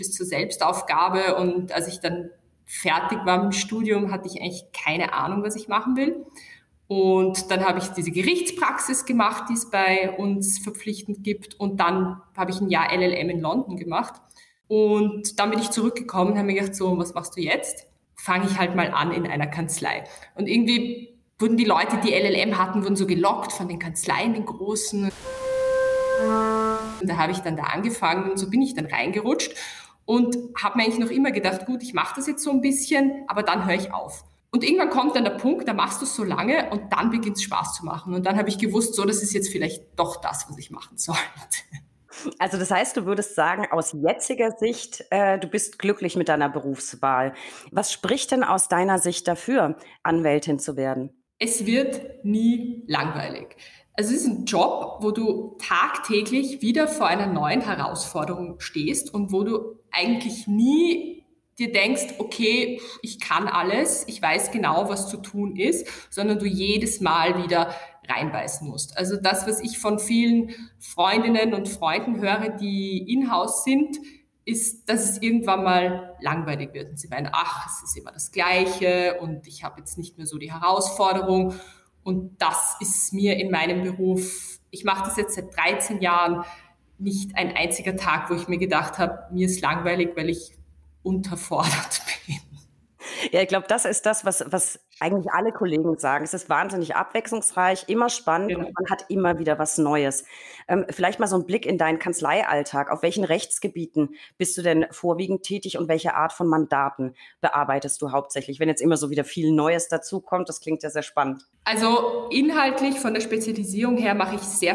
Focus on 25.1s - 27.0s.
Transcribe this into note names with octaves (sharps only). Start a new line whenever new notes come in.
C5
A3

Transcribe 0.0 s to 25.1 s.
bis zur Selbstaufgabe. Und als ich dann fertig war mit dem Studium, hatte ich eigentlich keine Ahnung, was ich machen will. Und dann habe ich diese Gerichtspraxis gemacht, die es bei uns verpflichtend gibt. Und dann habe ich ein Jahr LLM in London gemacht. Und dann bin ich zurückgekommen und habe mir gedacht, so, was machst du jetzt? Fange ich halt mal an in einer Kanzlei. Und irgendwie wurden die Leute, die LLM hatten, wurden so gelockt von den Kanzleien, den großen.